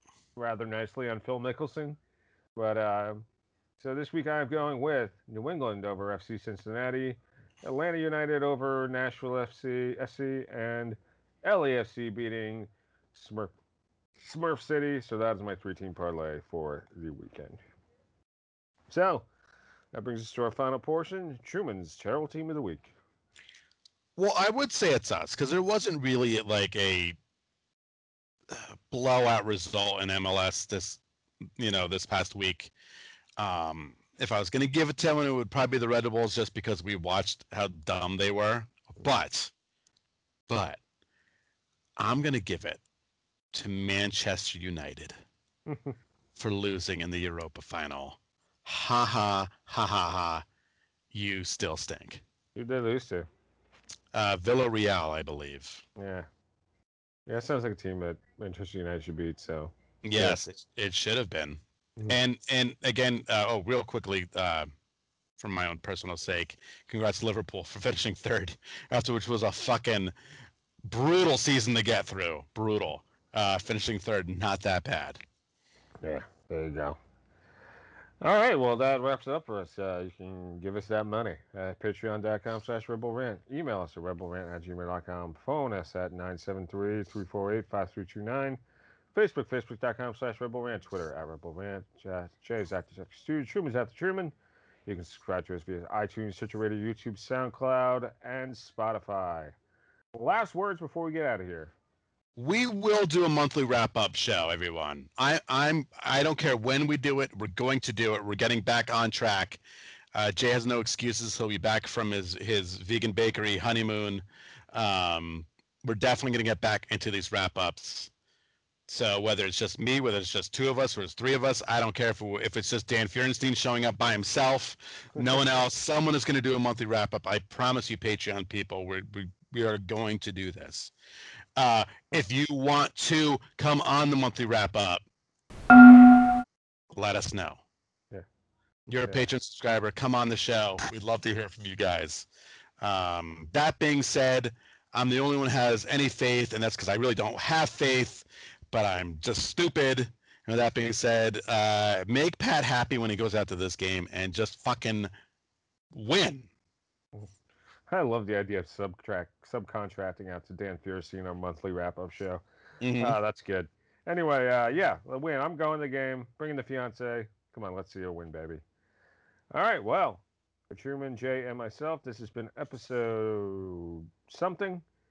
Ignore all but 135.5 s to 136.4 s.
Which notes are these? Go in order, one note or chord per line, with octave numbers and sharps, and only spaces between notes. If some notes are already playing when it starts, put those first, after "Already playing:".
B3